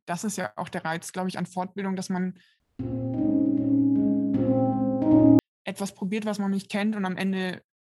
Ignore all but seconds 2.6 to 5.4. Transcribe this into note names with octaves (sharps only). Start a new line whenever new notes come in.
A#2 C4
D#4
G#3 C#4
C4
A#2 C#4
G#3
A#2 C4
G#3
D#4
A#2 C#4